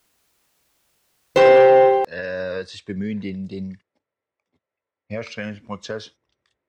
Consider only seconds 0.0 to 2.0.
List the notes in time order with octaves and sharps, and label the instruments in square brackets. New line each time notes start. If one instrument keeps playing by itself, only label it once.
[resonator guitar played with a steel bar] G4 C5